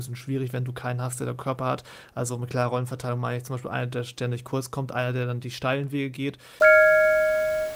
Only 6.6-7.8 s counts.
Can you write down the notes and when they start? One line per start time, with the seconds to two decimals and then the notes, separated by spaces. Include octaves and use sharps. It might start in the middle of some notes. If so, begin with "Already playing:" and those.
6.61 D#5 F6 G#6 C#7